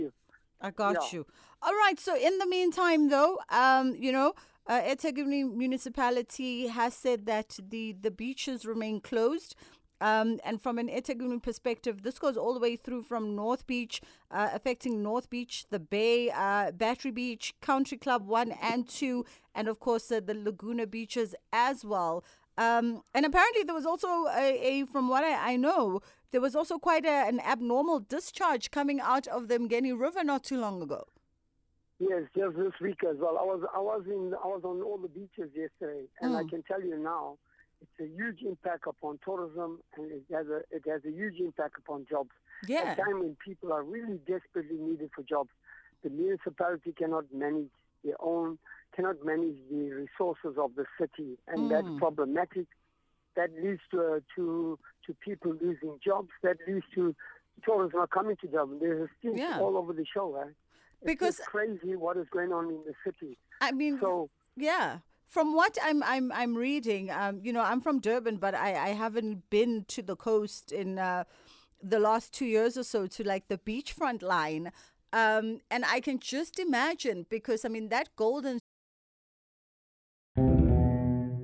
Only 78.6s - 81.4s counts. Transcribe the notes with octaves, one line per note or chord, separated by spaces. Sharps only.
C3
E2
E2
B2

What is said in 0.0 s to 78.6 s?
you. I got yeah. you. All right. So in the meantime, though, um, you know, uh, municipality has said that the the beaches remain closed. Um, and from an eThekwini perspective, this goes all the way through from North Beach, uh, affecting North Beach, the Bay, uh, Battery Beach, Country Club 1 and 2, and of course uh, the Laguna beaches as well. Um, and apparently, there was also a, a from what I, I, know, there was also quite a, an abnormal discharge coming out of the Mgeni River not too long ago. Yes, just this week as well. I was I was in I was on all the beaches yesterday, and mm. I can tell you now, it's a huge impact upon tourism, and it has a it has a huge impact upon jobs. Yeah. At a time when people are really desperately needed for jobs, the municipality cannot manage their own cannot manage the resources of the city, and mm. that's problematic. That leads to uh, to to people losing jobs. That leads to tourism not coming to Durban. There's a stink yeah. all over the show, right? Because it's crazy what is going on in the city. I mean, so yeah. From what I'm I'm I'm reading, um, you know, I'm from Durban, but I, I haven't been to the coast in uh, the last two years or so to like the beachfront line. Um, and I can just imagine because, I mean, that golden